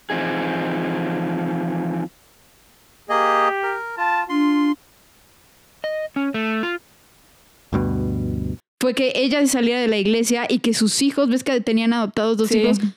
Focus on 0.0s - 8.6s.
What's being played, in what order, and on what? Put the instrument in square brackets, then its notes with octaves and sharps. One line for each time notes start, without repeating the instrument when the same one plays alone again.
[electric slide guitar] E3 F3 C4 D#4 G#4
[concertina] A#3 G#4 D#5 [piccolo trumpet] G4
[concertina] A#4
[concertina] F4 [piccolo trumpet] A5
[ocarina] D4 [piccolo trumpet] F4 [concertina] C6
[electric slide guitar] D#5
C#4
A3
F4
[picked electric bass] D2 G2 B2